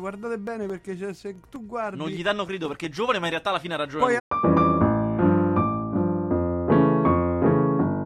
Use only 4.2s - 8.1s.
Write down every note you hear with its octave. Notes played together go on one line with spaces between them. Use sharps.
D6
F2 E3 G3 C#4
D6
A1
G2 F3
A1 D6
G2 F3
F2
C#3 E3 A3 C#4
F2 C#6
C#3 E3 A3 C#4
G1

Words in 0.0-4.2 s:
Guardate bene perché se tu guardi. Non gli danno credo perché è giovane, ma in realtà alla fine ha ragione. Poi lui.